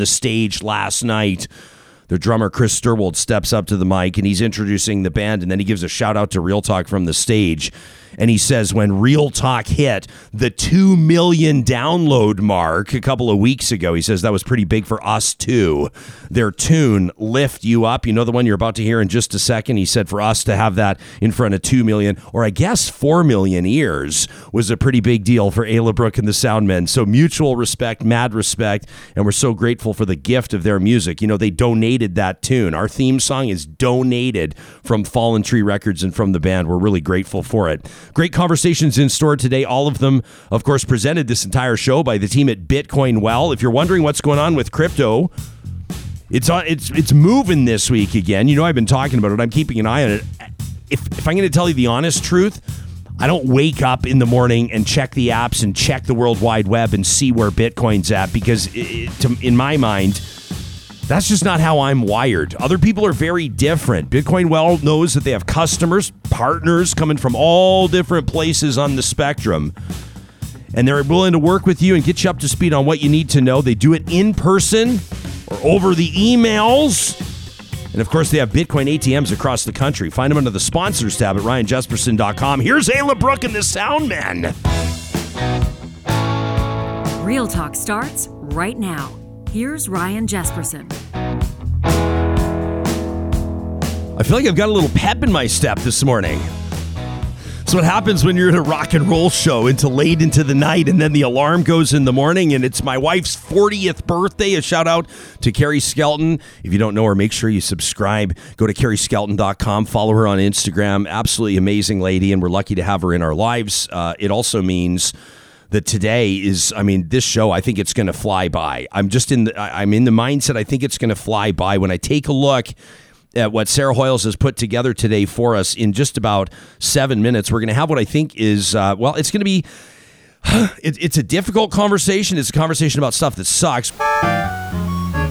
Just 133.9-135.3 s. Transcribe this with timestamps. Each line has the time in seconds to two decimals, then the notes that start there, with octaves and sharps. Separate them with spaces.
134.00 A4 D5 G#5
134.23 G#2 E3 D5 F5 G5
134.44 F#2 F#5
134.72 F2 G#3
134.88 C#6
135.14 D#2 C#3 D4 C#5